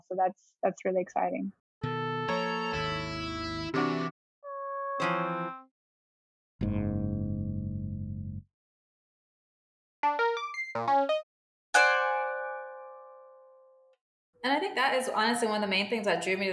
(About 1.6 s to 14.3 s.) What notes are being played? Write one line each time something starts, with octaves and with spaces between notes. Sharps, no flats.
B2 D#3 A4
F3 A#3 C#5 A#5
G#1 D#2 E4
C3 E3 D4 F#4
C#5
E3 F3 C4 C5
F#1 G#2
D4
A#4
D6
C7
A#2
C#4
D#5
C5 D5 F#5 G#5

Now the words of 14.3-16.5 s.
And I think that is honestly one of the main things that drew me to